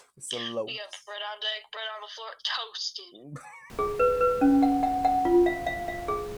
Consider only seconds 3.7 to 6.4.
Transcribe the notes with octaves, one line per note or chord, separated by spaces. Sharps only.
G#4
B4
B4
C#4
F#5
F#5
F#5
F4
F5
F5
F5
G#4